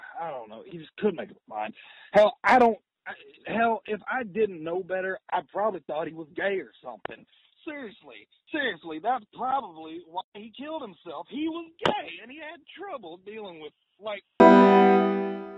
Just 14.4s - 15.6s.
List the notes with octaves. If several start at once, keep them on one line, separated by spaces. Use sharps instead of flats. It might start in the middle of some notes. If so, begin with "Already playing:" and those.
Already playing: G3 B3 E4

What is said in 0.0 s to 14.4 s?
I don't know. He just couldn't make up his mind. Hell, I don't. Hell, if I didn't know better, I probably thought he was gay or something. Seriously, seriously, that's probably why he killed himself. He was gay and he had trouble dealing with like